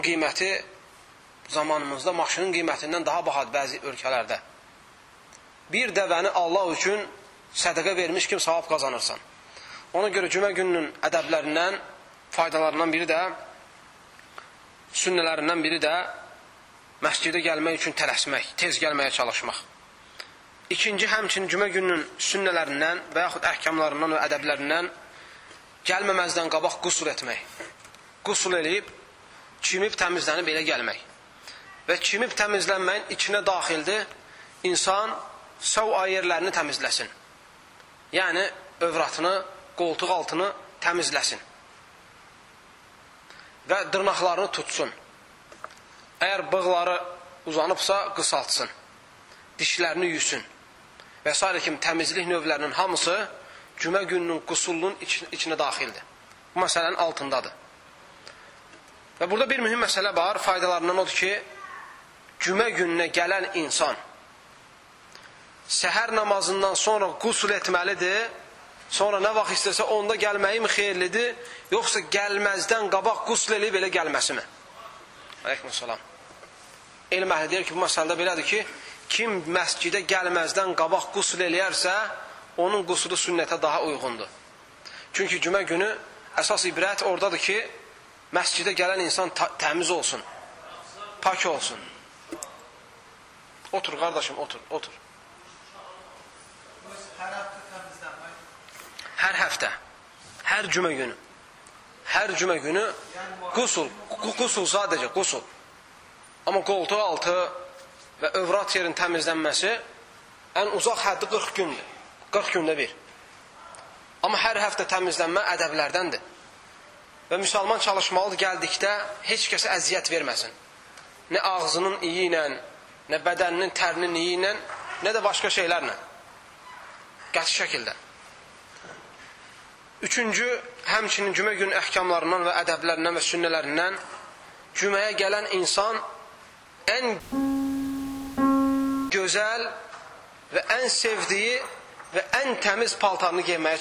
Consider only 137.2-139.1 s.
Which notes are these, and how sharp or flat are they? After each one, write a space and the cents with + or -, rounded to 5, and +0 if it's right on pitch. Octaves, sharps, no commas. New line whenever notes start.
C#4 -30
C#4 -40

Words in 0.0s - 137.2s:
qiyməti zamanımızda maşının qiymətindən daha bahadır bəzi ölkələrdə. Bir dəvəni Allah üçün sədəqə vermiş kimi savab qazanırsan. Ona görə cümə gününün ədəblərindən faydalarından biri də sünnələrindən biri də məscidə gəlmək üçün tələsmək, tez gəlməyə çalışmaq. İkinci, həmçinin cümə gününün sünnələrindən və yaxud əhkamlarından və ədəblərindən gəlməməzdən qabaq qusul etmək. Qusul eləyib, çimib, təmizlənib elə gəlmək. Və çimib təmizlənməyin içinə daxildir, insan səv ayerlərini təmizləsin. Yəni, övratını, qoltuq altını təmizləsin və dırnaqlarını tutsun. Əgər bığları uzanıbsa, qısaltsın. Dişlərini yüsün. Və s. kimi təmizlik növlərinin hamısı cümə gününün qusullunun içinə daxildir. Bu məsələnin altındadır. Və burada bir mühüm məsələ var, faydalarından odur ki, cümə gününə gələn insan səhər namazından sonra qusul etməlidir Sonra nə vaxt istəsə onda gəlməyi mi xeyirlidir, yoxsa gəlməzdən qabaq qusl eləyib elə gəlməsi mi? Aleykümselam. Elm əhli deyir ki, bu məsələdə belədir ki, kim məscidə gəlməzdən qabaq qusl eləyərsə, onun quslu sünnətə daha uyğundur. Çünki cümə günü əsas ibrət oradadır ki, məscidə gələn insan təmiz olsun, pak olsun. Otur qardaşım, otur, otur. Hər həftə, hər cümə günü, hər cümə günü qusul, qusul sadəcə qusul. Amma qoltuq altı və övrat yerin təmizlənməsi ən uzaq həddi 40 gündür. 40 gündə bir. Amma hər həftə təmizlənmə ədəblərdəndir. Və müsəlman çalışmalıdır gəldikdə heç kəsə əziyyət verməsin. Nə ağzının iyi ilə, nə bədəninin tərinin iyi ilə, nə də başqa şeylərlə. Qəti şəkildə. Üçüncü, həmçinin cümə günü əhkamlarından və ədəblərindən və sünnələrindən cüməyə gələn insan ən